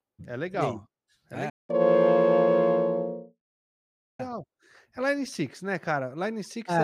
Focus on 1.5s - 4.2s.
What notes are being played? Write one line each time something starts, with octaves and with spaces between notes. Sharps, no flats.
E3 F3 A#3 A4 C5 C#5